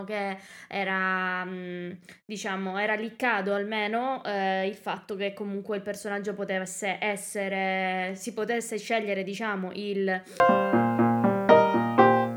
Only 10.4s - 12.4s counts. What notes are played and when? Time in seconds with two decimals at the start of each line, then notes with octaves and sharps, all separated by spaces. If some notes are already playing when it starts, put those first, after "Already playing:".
Already playing: C5 F5
10.49 G3
10.73 A#2
10.99 A#2
11.24 G3
11.49 G3 A#4 D#5
11.74 A#2
11.98 A#2 G4 C5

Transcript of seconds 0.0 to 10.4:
che era, mh, diciamo, era liccato almeno eh, il fatto che comunque il personaggio potesse essere, si potesse scegliere, diciamo, il